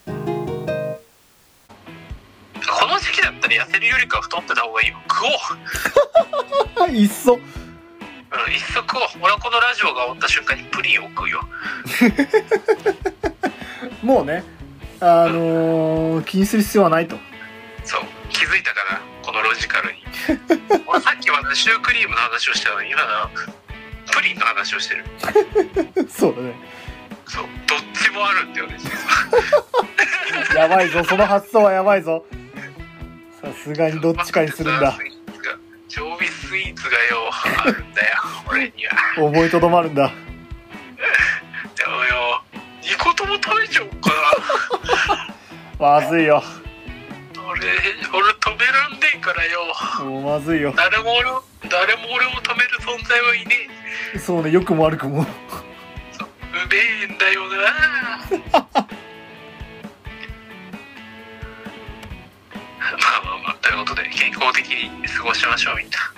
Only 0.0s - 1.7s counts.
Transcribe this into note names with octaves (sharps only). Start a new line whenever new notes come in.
C3 D#3 G#3 D#4 F#4
F4 G#4
F#4 A#4
C5 D#5